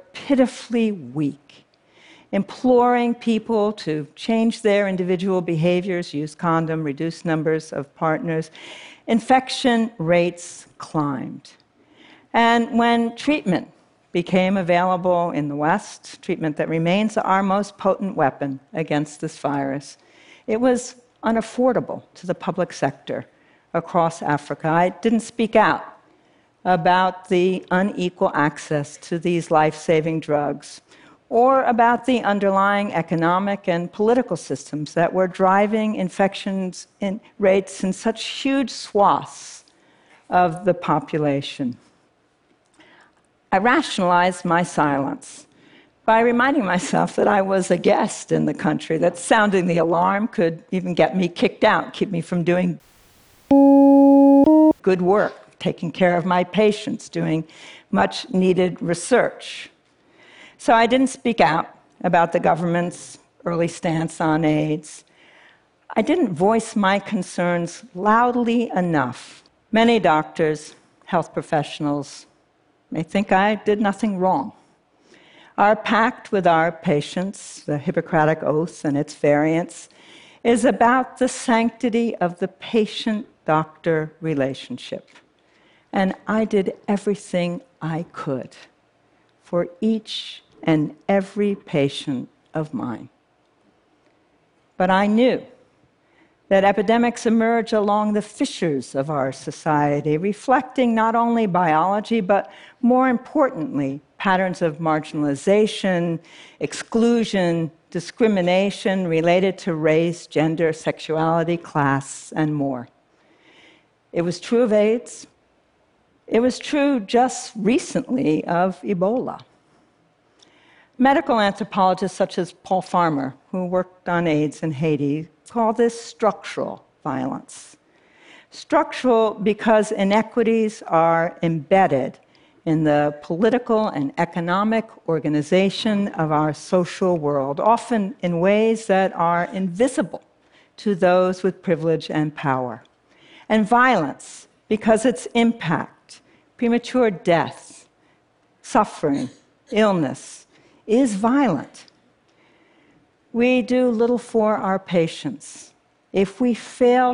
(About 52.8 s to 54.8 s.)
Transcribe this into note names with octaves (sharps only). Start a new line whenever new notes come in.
C#4
D#4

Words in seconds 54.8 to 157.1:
good work, taking care of my patients, doing much needed research. So I didn't speak out about the government's early stance on AIDS. I didn't voice my concerns loudly enough. Many doctors, health professionals, may think I did nothing wrong. Our pact with our patients, the Hippocratic Oath and its variants, is about the sanctity of the patient doctor relationship. And I did everything I could for each and every patient of mine. But I knew that epidemics emerge along the fissures of our society, reflecting not only biology, but more importantly, patterns of marginalization, exclusion, discrimination related to race, gender, sexuality, class, and more. It was true of AIDS. It was true just recently of Ebola. Medical anthropologists such as Paul Farmer, who worked on AIDS in Haiti, call this structural violence. Structural because inequities are embedded in the political and economic organization of our social world, often in ways that are invisible to those with privilege and power. And violence because its impact, premature death, suffering, illness, is violent. We do little for our patients if we fail